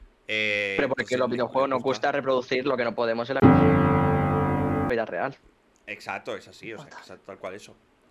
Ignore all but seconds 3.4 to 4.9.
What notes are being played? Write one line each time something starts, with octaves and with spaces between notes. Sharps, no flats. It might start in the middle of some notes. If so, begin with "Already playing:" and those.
G1 F2 D3